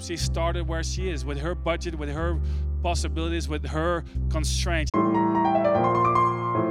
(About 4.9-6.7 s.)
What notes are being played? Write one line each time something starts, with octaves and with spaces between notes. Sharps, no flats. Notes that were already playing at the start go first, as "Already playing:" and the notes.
A2 E3 G3 C6
A#5
A#5
G5
E5
D5
A#2 F3 G5
C6
C6
D6
C6
A2 F3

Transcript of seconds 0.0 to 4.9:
She started where she is with her budget, with her possibilities, with her constraints.